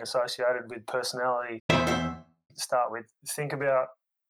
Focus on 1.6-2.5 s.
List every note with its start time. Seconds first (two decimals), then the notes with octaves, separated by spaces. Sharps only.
1.70 E2 C5 E5
1.87 C5 E5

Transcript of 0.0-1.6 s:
associated with personality